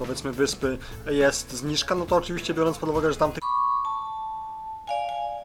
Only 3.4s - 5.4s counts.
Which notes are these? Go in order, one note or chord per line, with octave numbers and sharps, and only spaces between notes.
B5 C#6 D6
A5
D5 F5 G#5
G#5